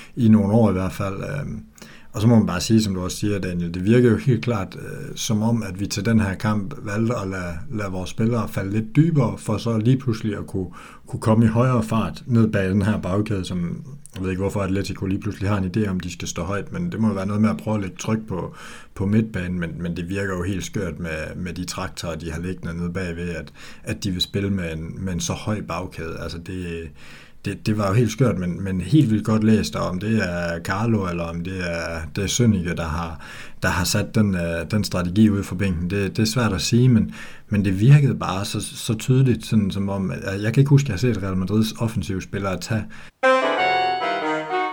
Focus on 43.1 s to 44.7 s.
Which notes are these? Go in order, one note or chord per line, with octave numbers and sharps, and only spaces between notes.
C4
D3 C#4 D4 E4 G#4 B4
F2 C3 F#4 C#5 F#5
D#3 G3 E4 F4 B4 F#5
D#3
D#4 F#4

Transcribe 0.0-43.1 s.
i nogle år i hvert fald. Øhm, og så må man bare sige, som du også siger, Daniel, det virker jo helt klart øh, som om, at vi til den her kamp valgte at lade, lade vores spillere falde lidt dybere, for så lige pludselig at kunne, kunne komme i højere fart ned bag den her bagkæde, som jeg ved ikke, hvorfor Atletico lige pludselig har en idé om, de skal stå højt, men det må være noget med at prøve at lægge tryk på, på midtbanen, men, men det virker jo helt skørt med, med de traktorer, de har liggende nede bagved, at, at de vil spille med en, med en så høj bagkæde. Altså det, det, det var jo helt skørt, men, men helt vildt godt læst, om det er Carlo, eller om det er, det er Sønneke, der har, der har sat den, øh, den strategi ud for bænken. Det, det er svært at sige, men, men det virkede bare så, så tydeligt, sådan som om, jeg kan ikke huske, at jeg har set Real Madrids offensive spillere tage,